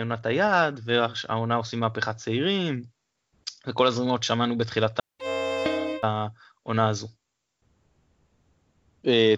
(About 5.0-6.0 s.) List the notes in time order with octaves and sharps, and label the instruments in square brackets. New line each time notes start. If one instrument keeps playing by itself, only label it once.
[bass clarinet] F#2 [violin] C5
[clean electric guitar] D#4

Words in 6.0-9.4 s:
העונה הזו. אה,